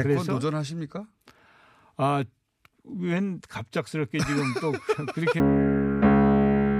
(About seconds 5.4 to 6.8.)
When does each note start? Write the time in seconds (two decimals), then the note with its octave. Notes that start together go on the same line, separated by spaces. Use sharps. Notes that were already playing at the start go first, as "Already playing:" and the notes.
Already playing: C#2 C#3 G#3 C#4
6.02 C#2 C#3 G#3 C#4